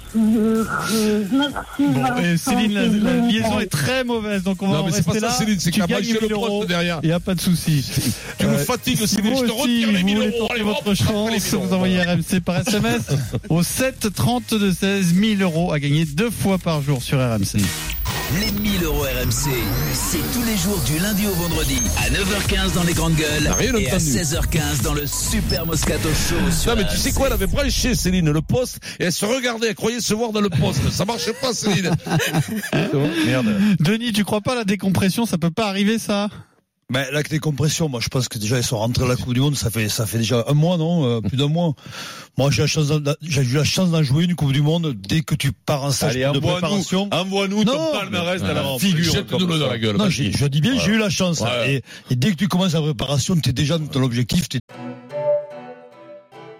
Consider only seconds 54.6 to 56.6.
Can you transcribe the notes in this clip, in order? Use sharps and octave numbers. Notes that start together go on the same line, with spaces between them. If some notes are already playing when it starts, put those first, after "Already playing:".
B2 F#3 B3 E4
D3 G3 D4
E3 B3 F#4 A4
G3 B3 E4
E3 A3 E4 G4